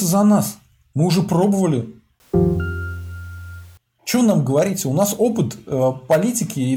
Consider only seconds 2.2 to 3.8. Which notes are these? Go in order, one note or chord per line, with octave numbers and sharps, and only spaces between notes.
D2 G2 D#3 F3 F4 G4
F2 F6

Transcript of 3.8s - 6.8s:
Что нам говорите? У нас опыт э, политики и